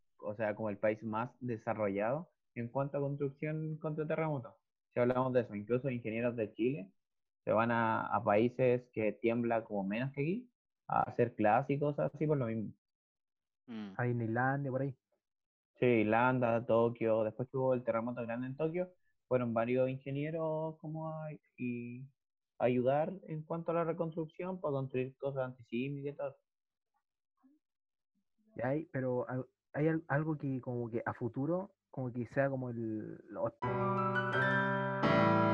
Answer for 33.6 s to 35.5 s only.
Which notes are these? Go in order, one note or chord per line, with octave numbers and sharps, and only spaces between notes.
B2 G3 B5
D6
E6
F#6
C3 G3 G6
A6
G6
A2 E3 G3